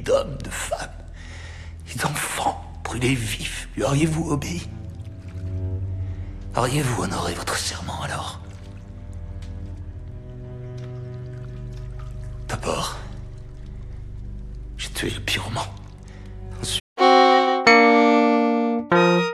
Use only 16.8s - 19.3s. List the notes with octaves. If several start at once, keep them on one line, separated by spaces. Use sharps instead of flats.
C4 F#4
A#3 D4 C#7
F3 A#4 D#6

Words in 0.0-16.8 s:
d'hommes, de femmes et d'enfants brûlés vifs, lui auriez-vous obéi? Auriez-vous honoré votre serment alors? D'abord, j'ai tué le pyromant.